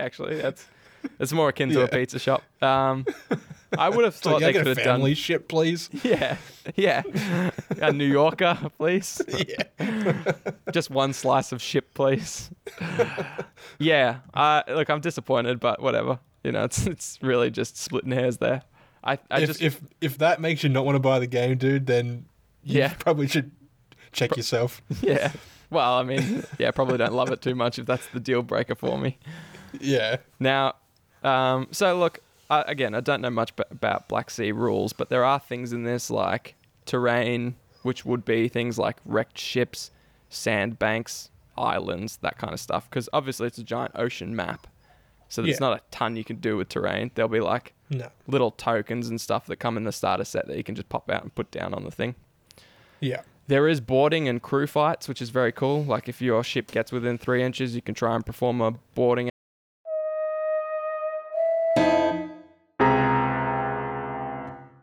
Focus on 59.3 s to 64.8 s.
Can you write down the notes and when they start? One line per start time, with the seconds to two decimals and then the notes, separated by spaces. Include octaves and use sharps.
59.88 D#5
61.34 E5
61.76 F2 D#4 E4
62.79 C#2 C3 G#4 A#5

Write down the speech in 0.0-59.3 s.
Actually, that's it's more akin to a pizza shop. Um, I would have thought yeah, they could have done family ship, please. Yeah, yeah. A New Yorker, please. yeah. Just one slice of ship, please. yeah. Uh, look, I'm disappointed, but whatever. You know, it's it's really just splitting hairs there. I, I if, just if if that makes you not want to buy the game, dude, then you Yeah. probably should check yourself. yeah. Well, I mean, yeah, probably don't love it too much if that's the deal breaker for me. Yeah. Now, um, so look, I, again, I don't know much b- about Black Sea rules, but there are things in this like terrain, which would be things like wrecked ships, sandbanks, islands, that kind of stuff. Because obviously it's a giant ocean map, so there's Yeah. not a ton you can do with terrain. There'll be like No. little tokens and stuff that come in the starter set that you can just pop out and put down on the thing. Yeah. There is boarding and crew fights, which is very cool. Like if your ship gets within three inches, you can try and perform a boarding